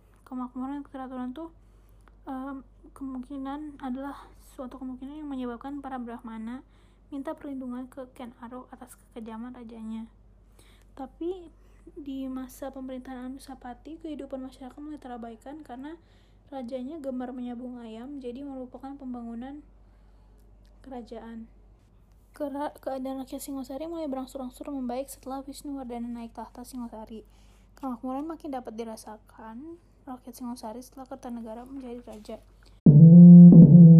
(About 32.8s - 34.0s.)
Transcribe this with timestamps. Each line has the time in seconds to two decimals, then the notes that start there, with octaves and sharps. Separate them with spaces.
32.86 D3
33.00 E3
33.12 F3
33.52 E3
33.62 D3
33.73 F3
33.82 E3